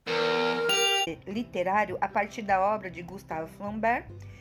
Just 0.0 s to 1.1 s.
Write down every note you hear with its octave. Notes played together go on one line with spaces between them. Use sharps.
E2 A#4
G4 F7